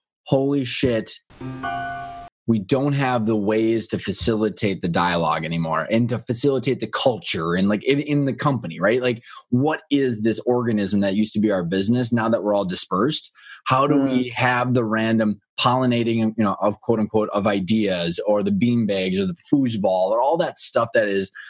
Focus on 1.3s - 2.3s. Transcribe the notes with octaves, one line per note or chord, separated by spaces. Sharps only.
C3
F5 G5 C#6 D6 F#6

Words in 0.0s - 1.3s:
holy shit,